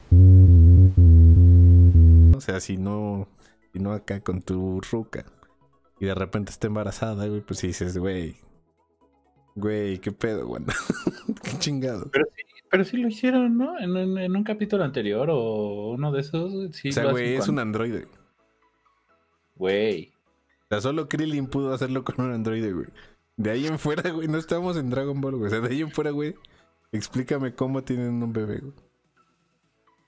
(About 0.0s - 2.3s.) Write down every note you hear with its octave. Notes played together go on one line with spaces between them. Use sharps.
F2
F#2
F2
E2
F2
F#2
F2
E2
F2
E2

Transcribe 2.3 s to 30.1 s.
O sea, si no, si no acá con tu ruca y de repente está embarazada, güey, pues dices, güey, Güey, qué pedo, Wanda. qué chingado. Pero sí, pero sí lo hicieron, ¿no? En, en- en un capítulo anterior o uno de esos. Sí o sea, güey, es un androide. Güey. O sea, solo Krillin pudo hacerlo con un androide, güey. De ahí en fuera, güey, no estamos en Dragon Ball, güey. O sea, de ahí en fuera, güey, explícame cómo tienen un bebé, güey.